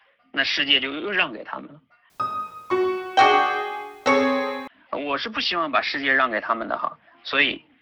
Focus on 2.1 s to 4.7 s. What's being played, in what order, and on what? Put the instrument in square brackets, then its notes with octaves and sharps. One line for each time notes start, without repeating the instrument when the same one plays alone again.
[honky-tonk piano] D#6
F#4 C#6
[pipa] D4 F#4 G5 [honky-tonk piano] G#4 F#7
[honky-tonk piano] C4 G#4 G#6 [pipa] A4 C#5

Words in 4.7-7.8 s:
我是不希望把世界让给他们的哈，所以